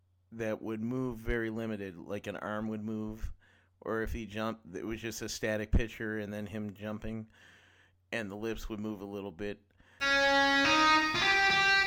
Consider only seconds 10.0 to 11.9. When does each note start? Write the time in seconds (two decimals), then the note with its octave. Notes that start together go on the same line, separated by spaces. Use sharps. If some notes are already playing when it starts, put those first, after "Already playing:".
Already playing: C#4
10.65 D#4
11.16 F4
11.22 G4
11.51 G4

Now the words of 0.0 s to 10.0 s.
that would move very limited, like an arm would move, or if he jumped, it was just a static picture and then him jumping, and the lips would move a little bit.